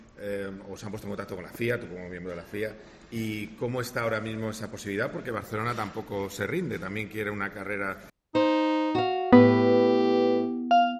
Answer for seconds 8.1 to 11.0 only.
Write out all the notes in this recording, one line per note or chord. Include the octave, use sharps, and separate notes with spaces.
D#4 C5
F#4 F5
A2 B3 G4 B4
F5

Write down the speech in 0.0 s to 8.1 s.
eh, o se han puesto en contacto con la FIA, tú como miembro de la FIA? ¿Y cómo está ahora mismo esa posibilidad? Porque Barcelona tampoco se rinde, también quiere una carrera